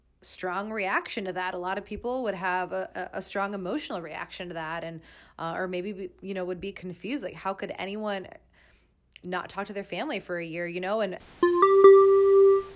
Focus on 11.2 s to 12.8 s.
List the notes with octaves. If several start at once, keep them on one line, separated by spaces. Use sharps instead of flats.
F4
G4
G4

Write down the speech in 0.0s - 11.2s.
strong reaction to that. A lot of people would have a, a strong emotional reaction to that, and uh, or maybe you know would be confused, like how could anyone not talk to their family for a year, you know, and,